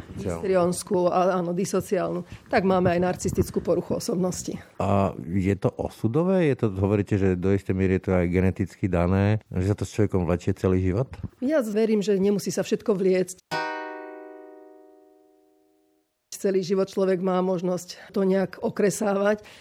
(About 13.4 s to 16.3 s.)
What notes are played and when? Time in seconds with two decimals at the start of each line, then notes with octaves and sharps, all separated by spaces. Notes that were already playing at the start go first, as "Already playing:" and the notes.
13.51 D#4 F#4 G4 B4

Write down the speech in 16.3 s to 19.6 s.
Celý život človek má možnosť to nejak okresávať.